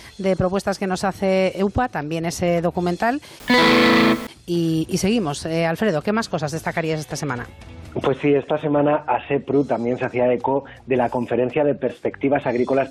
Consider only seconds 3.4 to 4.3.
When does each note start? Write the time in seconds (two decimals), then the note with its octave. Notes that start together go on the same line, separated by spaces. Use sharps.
3.50 B3
3.54 B4
3.58 E4
3.62 A3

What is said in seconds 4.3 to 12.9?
y, seguimos. Eh, Alfredo, ¿qué más cosas destacarías esta semana? Pues sí, esta semana ASEPRU también se hacía eco de la Conferencia de Perspectivas Agrícolas